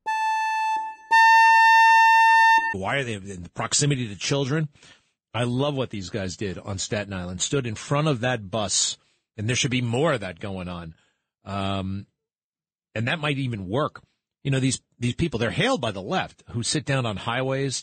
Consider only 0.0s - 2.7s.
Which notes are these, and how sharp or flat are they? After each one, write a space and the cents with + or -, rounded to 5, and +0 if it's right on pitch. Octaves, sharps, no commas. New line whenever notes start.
A5 -5
A5 +45